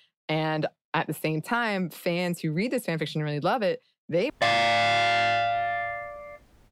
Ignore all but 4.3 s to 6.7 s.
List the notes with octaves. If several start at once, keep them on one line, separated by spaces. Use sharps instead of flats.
D5 F5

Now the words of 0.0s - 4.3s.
And at the same time fans who read this fanfiction and really love it they